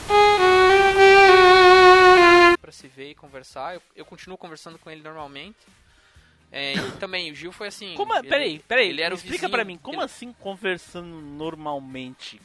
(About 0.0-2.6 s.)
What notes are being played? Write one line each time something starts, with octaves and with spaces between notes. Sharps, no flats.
G#4
F#4
G4
G4
F#4
F4